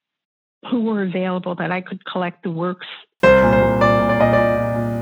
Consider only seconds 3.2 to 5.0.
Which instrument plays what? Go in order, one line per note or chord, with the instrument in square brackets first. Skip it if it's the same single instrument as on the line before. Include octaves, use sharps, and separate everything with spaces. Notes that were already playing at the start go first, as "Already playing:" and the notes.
[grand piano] C2 C5
A#2
C5
C2
A#2 D5
A#2
D5
A#2 D#5
A#2 D5
A#2
A#2